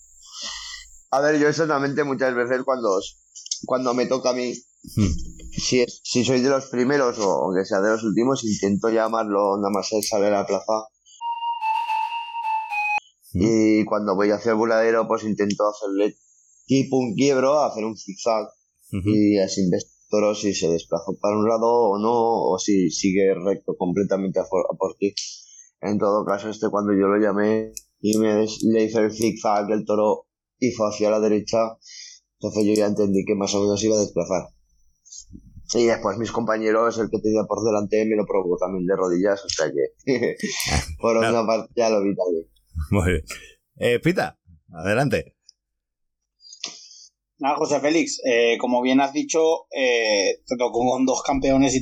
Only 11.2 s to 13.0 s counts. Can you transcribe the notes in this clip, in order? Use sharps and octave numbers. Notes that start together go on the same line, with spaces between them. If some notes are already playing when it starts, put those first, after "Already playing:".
Already playing: A#5
A5
A#5
A5
A#5
A5
G#5